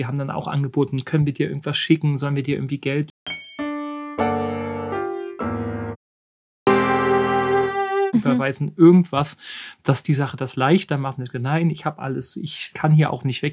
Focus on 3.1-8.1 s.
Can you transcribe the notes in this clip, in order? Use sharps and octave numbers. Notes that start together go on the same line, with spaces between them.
C#7 G7
D4
G1 A#3 A4 D5 F#5
F4 G4
G#1 E2 A#3 E6
E1 G#3 C4 G4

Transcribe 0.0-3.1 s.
Wir haben dann auch angeboten, können wir dir irgendwas schicken, sollen wir dir irgendwie Geld